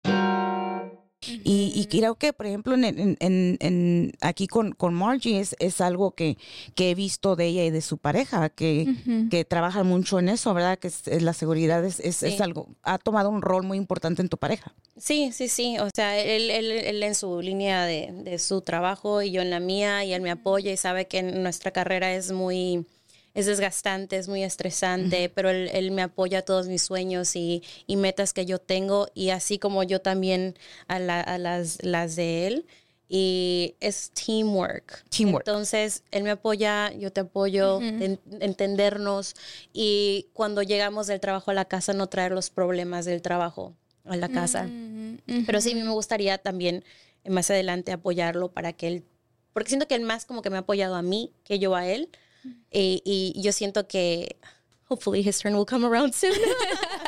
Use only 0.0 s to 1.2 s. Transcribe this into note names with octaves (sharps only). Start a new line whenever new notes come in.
F#3 G3 F4 F#4 G#4 A#4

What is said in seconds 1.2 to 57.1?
Y, creo que, por ejemplo, en, en, aquí con, con Margie es, es algo que, que, he visto de ella y de su pareja, que, que trabajan mucho en eso, ¿verdad? Que la seguridad es, es, algo, ha tomado un rol muy importante en tu pareja. Sí, sí, sí, o sea, él, él, él en su línea de, de su trabajo y yo en la mía y él me apoya y sabe que nuestra carrera es muy es desgastante, es muy estresante, pero él, me apoya a todos mis sueños y, metas que yo tengo y así como yo también a, las, las de él. Y es teamwork. teamwork. Entonces, él me apoya, yo te apoyo, entendernos y cuando llegamos del trabajo a la casa no traer los problemas del trabajo a la casa. Pero sí, a mí me gustaría también más adelante apoyarlo para que él porque siento que él más como que me ha apoyado a mí que yo a él. Eh, y yo siento que hopefully his turn will come around soon.